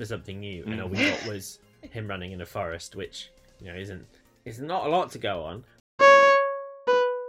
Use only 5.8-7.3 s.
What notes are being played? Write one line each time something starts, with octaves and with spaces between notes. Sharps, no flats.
C#5
B4